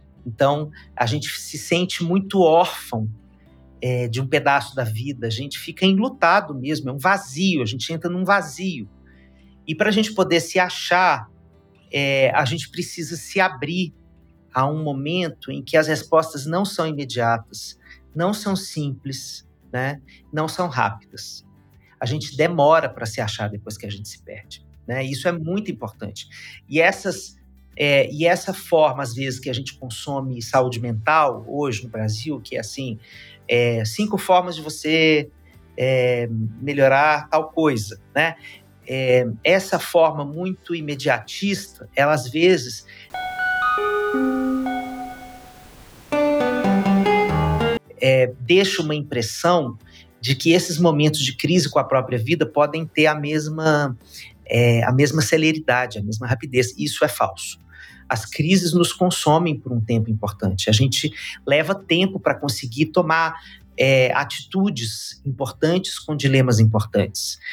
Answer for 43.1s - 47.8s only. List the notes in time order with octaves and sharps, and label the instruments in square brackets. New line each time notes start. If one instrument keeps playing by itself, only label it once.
[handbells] F#5
F#6
D#6
G#4
C4
F#5
[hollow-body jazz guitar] D4
B3
G3
G3
G#4
D#2
A#3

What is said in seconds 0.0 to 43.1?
Então, a gente se sente muito órfão é, de um pedaço da vida, a gente fica enlutado mesmo, é um vazio, a gente entra num vazio. E para a gente poder se achar, é, a gente precisa se abrir a um momento em que as respostas não são imediatas, não são simples, né? não são rápidas a gente demora para se achar depois que a gente se perde. Né? Isso é muito importante. E essas é, e essa forma, às vezes, que a gente consome saúde mental hoje no Brasil, que é assim, é, cinco formas de você é, melhorar tal coisa, né? É, essa forma muito imediatista, ela às vezes